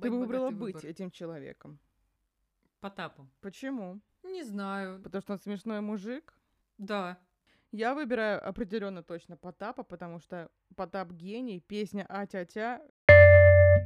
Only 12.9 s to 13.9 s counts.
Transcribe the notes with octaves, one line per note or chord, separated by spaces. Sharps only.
F#2 D5 A6 C7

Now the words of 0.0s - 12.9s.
бы выбрала быть выбор. этим человеком. Потапом. Почему? Не знаю. Потому что он смешной мужик? Да. Я выбираю определенно точно Потапа, потому что Потап гений, песня А-тя-тя,